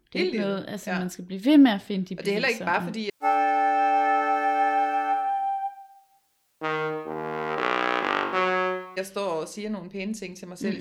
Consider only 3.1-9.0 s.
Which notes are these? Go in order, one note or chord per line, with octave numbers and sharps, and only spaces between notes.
D4 A4 G5
D#3
D#2
B1
G1
F#3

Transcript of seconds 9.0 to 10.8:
jeg står og siger nogle pæne ting til mig selv mm.